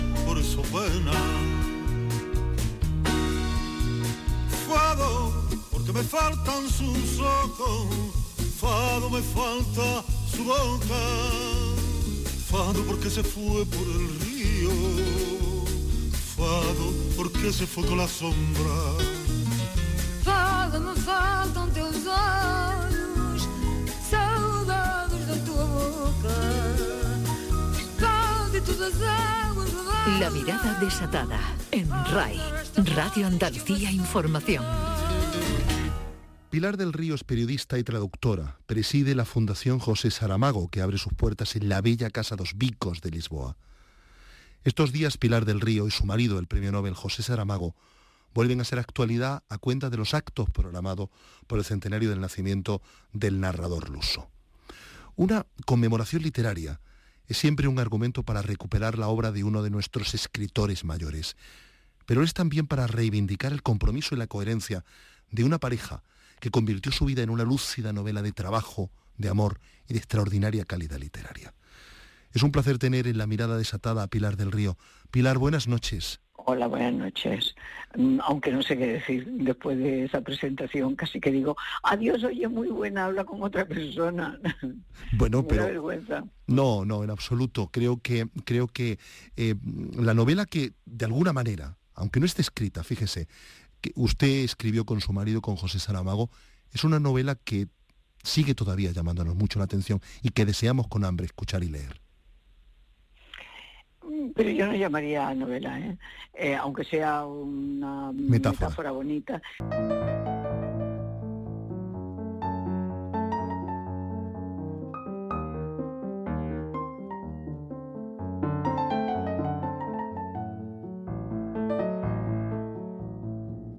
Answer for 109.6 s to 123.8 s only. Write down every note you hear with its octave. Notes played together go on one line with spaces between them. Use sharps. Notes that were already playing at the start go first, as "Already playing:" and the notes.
Already playing: A1
D#5
A2
D5
A1
D#5
A3 F#5
D5
A1
D#5
A2
D5
A1 D5
A3
A1
F#3
F#2
A3
F#2 A5
F#3
F#2
A3 A5
A#5
F#2
A#5
F#3
A5
F#2
A3
F#2
D#3
C4
D#6
G3
D#2 D#6
D#3
C4
G3
D#2
D#3
C4 C6
G3
A#5
D#2
D3
C4
A3
F#2
D3
C4 A#5
A5
A3 G5
F#5
F#2
D#5
D3
F#5
C4 A5
A#5
A3
A5
A#5
F#2
A5
A2 F#5
A3
F#3
A1
A2
A3
D5
F#3 D#5
A1
A2
A3
F#3
A1
A2
A#1